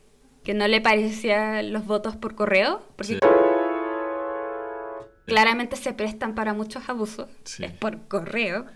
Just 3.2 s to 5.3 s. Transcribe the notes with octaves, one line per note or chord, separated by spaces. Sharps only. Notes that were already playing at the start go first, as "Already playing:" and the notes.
E4 F4 G#4 A4 B4 C#5